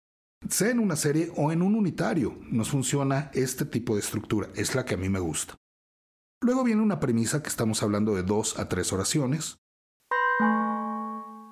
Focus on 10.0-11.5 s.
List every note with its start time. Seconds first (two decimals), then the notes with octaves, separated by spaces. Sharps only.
10.11 B4 B5 C6 G6 A#6
10.40 A3 G#5 C#6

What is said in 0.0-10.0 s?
Sea en una serie o en un unitario, nos funciona este tipo de estructura. Es la que a mí me gusta. Luego viene una premisa que estamos hablando de dos a tres oraciones,